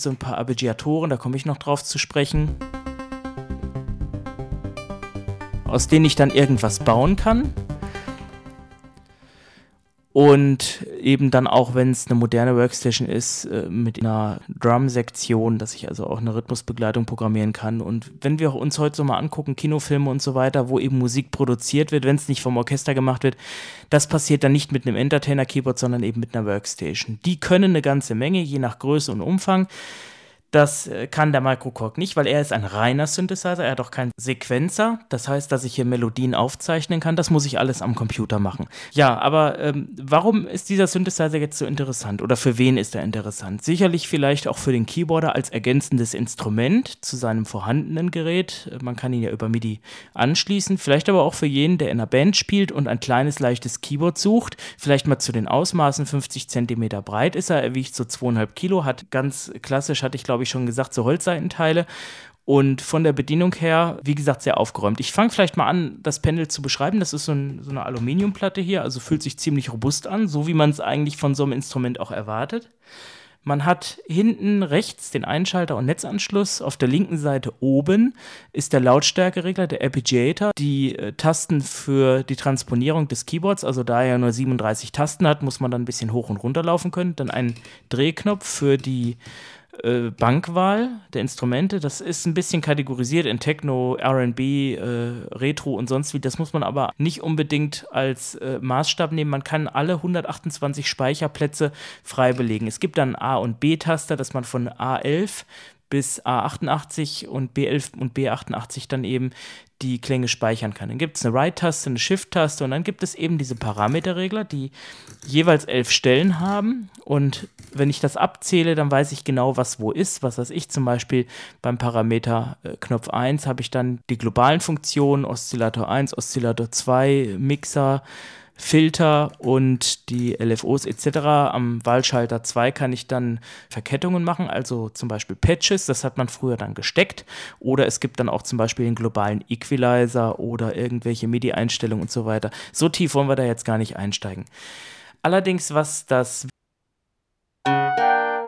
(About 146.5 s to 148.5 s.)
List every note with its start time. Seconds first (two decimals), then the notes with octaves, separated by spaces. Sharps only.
147.66 C#3 F#5
147.97 A#3 D4 G5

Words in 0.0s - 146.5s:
so ein paar Arpeggiatoren, da komme ich noch drauf zu sprechen, aus denen ich dann irgendwas bauen kann und eben dann auch, wenn es eine moderne Workstation ist, äh, mit einer Drum-Sektion, dass ich also auch eine Rhythmusbegleitung programmieren kann. Und wenn wir uns heute so mal angucken, Kinofilme und so weiter, wo eben Musik produziert wird, wenn es nicht vom Orchester gemacht wird, das passiert dann nicht mit einem Entertainer-Keyboard, sondern eben mit einer Workstation. Die können eine ganze Menge, je nach Größe und Umfang. Das äh, kann der Microcork nicht, weil er ist ein reiner Synthesizer, er hat auch keinen Sequenzer. Das heißt, dass ich hier Melodien aufzeichnen kann. Das muss ich alles am Computer machen. Ja, aber ähm, warum ist dieser Synthesizer jetzt so interessant oder für wen ist er interessant? Sicherlich vielleicht auch für den Keyboarder als ergänzendes Instrument zu seinem vorhandenen Gerät. Man kann ihn ja über MIDI anschließen. Vielleicht aber auch für jeden, der in einer Band spielt und ein kleines, leichtes Keyboard sucht. Vielleicht mal zu den Ausmaßen 50 cm breit ist er. Er wiegt so 2,5 Kilo, hat ganz klassisch, hatte ich glaube glaube ich, schon gesagt, so Holzseitenteile. Und von der Bedienung her, wie gesagt, sehr aufgeräumt. Ich fange vielleicht mal an, das Pendel zu beschreiben. Das ist so, ein, so eine Aluminiumplatte hier, also fühlt sich ziemlich robust an, so wie man es eigentlich von so einem Instrument auch erwartet. Man hat hinten rechts den Einschalter und Netzanschluss. Auf der linken Seite oben ist der Lautstärkeregler, der Arpeggiator. Die äh, Tasten für die Transponierung des Keyboards, also da er nur 37 Tasten hat, muss man dann ein bisschen hoch und runter laufen können. Dann ein Drehknopf für die äh, Bankwahl der Instrumente. Das ist ein bisschen kategorisiert in Techno, RB, äh, Retro und sonst wie. Das muss man aber nicht unbedingt als äh, Maßstab nehmen. Man kann alle 128 Speicherplätze frei belegen. Es gibt dann A- und B-Taster, dass man von A11 bis A88 und B11 und B88 dann eben die Klänge speichern kann. Dann gibt es eine Write-Taste, eine Shift-Taste und dann gibt es eben diese Parameterregler, die jeweils elf Stellen haben. Und wenn ich das abzähle, dann weiß ich genau, was wo ist. Was weiß ich zum Beispiel beim Parameter äh, Knopf 1 habe ich dann die globalen Funktionen, Oszillator 1, Oszillator 2, Mixer, Filter und die LFOs etc. Am Wahlschalter 2 kann ich dann Verkettungen machen, also zum Beispiel Patches, das hat man früher dann gesteckt. Oder es gibt dann auch zum Beispiel den globalen Equalizer oder irgendwelche MIDI-Einstellungen und so weiter. So tief wollen wir da jetzt gar nicht einsteigen. Allerdings, was das